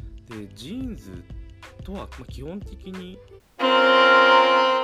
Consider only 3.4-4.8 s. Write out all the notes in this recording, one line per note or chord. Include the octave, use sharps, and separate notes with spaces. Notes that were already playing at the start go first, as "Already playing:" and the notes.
C4 C#4 F4 A#4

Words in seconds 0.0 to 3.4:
でジーンズとは、ま、基本的に、